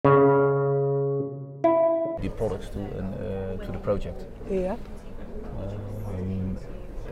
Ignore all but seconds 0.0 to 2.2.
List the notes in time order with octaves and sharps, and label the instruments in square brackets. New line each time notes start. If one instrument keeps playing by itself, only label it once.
[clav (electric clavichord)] C#3
E4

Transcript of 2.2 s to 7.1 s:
the products to, an, uh, to the project. yeah. Um,